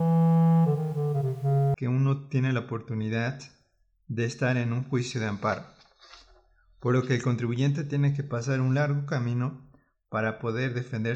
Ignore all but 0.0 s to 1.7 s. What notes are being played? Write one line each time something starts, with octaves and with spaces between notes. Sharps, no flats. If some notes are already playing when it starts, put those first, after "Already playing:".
Already playing: E3
D3
D#3
D3
C#3
C3
C#3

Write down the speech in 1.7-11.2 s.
que uno tiene la oportunidad de estar en un juicio de amparo, por lo que el contribuyente tiene que pasar un largo camino para poder defender